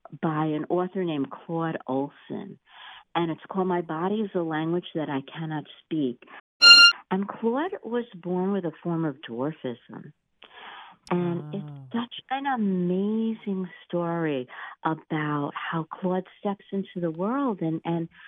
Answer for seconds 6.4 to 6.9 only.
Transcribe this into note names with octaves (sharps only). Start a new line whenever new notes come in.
F6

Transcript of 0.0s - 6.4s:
by an author named Claude Olson. And it's called My Body is a Language That I Cannot Speak.